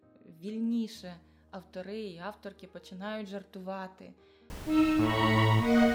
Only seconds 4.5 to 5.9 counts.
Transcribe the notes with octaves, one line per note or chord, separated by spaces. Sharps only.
D#4 E6
A2 A#5 B5 C#6
A#3 D#5 F#5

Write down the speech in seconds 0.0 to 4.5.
вільніше автори і авторки починають жартувати